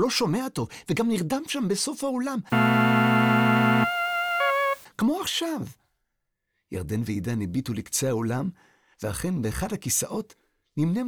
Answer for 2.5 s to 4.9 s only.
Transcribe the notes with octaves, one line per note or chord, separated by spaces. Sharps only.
B2 A3 F5
C#5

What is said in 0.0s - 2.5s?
לא שומע טוב, וגם נרדם שם בסוף האולם,